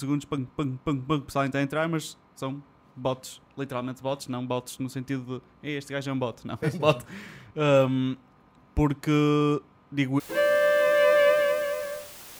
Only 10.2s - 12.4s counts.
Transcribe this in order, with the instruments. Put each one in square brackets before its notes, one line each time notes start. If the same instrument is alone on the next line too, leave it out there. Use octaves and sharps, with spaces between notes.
[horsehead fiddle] C5 D5